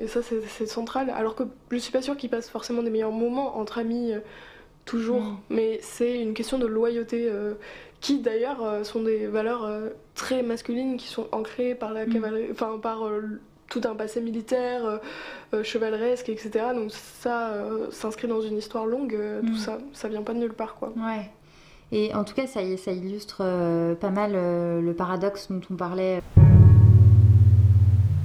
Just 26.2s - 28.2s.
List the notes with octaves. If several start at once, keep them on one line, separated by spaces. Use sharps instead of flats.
F#2 A2 D3 F#3